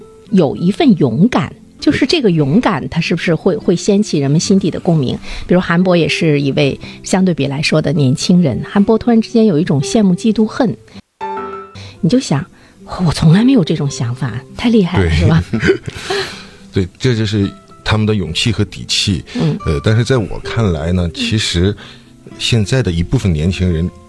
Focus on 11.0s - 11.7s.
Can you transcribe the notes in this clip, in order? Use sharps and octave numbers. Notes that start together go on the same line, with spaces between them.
G3 A5
E2 E6
E6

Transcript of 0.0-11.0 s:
有一份勇敢？就是这个勇敢，它是不是会会掀起人们心底的共鸣？比如韩博也是一位相对比来说的年轻人，韩博突然之间有一种羡慕、嫉妒、恨，